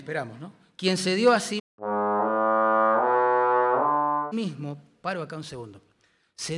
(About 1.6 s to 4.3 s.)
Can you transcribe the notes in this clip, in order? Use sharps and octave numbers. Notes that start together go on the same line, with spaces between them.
G#2
A2
B2
D3